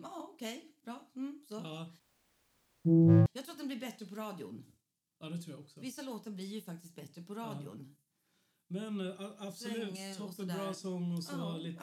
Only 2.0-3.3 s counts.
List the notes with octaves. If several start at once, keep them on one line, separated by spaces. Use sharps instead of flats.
E3
A2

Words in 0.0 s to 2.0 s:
Ja, okej, bra. Mm, så. Ja.